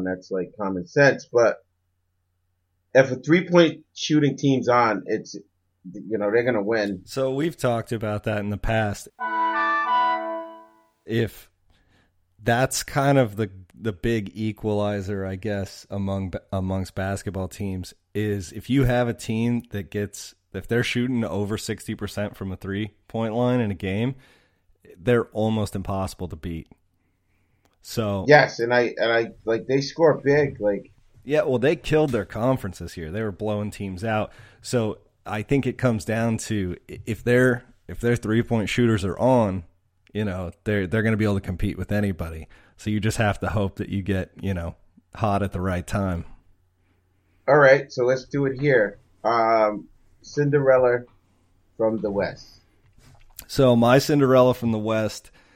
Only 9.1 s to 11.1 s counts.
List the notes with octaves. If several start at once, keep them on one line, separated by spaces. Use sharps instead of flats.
A3 E4 F#5 B5
A5 D6
A3 E4 F#5 B5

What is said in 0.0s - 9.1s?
That's like common sense. But if a three point shooting team's on, it's you know they're gonna win. So we've talked about that in the past.